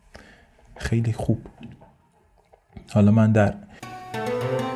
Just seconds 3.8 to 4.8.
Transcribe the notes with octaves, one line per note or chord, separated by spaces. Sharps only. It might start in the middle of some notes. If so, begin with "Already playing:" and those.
F#4
A3
B3
C3
C4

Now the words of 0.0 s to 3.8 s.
خیلی خوب. حالا من در